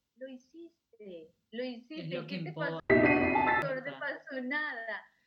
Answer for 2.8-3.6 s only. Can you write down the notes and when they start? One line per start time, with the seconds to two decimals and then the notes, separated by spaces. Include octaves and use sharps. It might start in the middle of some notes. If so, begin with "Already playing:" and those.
2.89 E2 A#2 D#4 G4 E5 B6
3.03 D4 F#4 C7 D#7
3.20 F2
3.35 G#5 A5
3.47 E6 A6 B6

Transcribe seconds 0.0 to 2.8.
Lo hiciste, lo hiciste. ¿Qué te pasó?